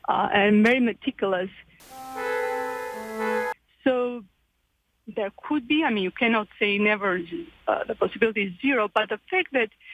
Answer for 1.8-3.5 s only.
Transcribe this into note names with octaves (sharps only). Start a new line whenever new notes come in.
C4
G#4 A4 B4
C4
G#4
A3
G#4 A4 B4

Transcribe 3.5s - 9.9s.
So there could be, I mean, you cannot say never, uh, the possibility is zero, but the fact that